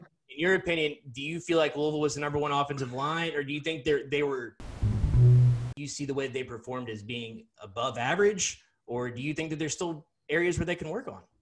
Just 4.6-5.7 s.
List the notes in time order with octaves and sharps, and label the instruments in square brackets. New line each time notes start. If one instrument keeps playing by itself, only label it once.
[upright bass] G#2
D#3
D3
B2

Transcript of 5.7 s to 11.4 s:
You see the way they performed as being above average, or do you think that there's still areas where they can work on?